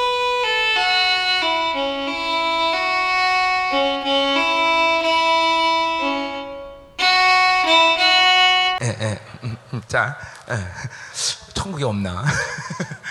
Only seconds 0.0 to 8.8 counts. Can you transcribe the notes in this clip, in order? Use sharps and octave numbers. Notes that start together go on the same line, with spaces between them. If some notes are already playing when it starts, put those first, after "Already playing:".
Already playing: B4
A4
F#4
E4
C#4
E4
F#4
C#4
C#4
E4
E4
C#4
F#4
E4
F#4